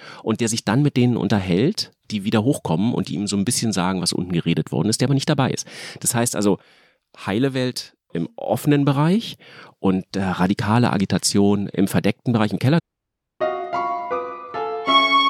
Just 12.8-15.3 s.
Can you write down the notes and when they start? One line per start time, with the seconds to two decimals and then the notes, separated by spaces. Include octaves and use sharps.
13.40 F#4 D#5 F5
13.73 F5 B5 C#6
14.11 B4 D6 D#6
14.54 A4 F5 G#5
14.87 C#4 E5 C#6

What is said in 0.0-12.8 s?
und der sich dann mit denen unterhält, die wieder hochkommen und die ihm so ein bisschen sagen, was unten geredet worden ist, der aber nicht dabei ist. Das heißt also, heile Welt im offenen Bereich und äh, radikale Agitation im verdeckten Bereich im Keller.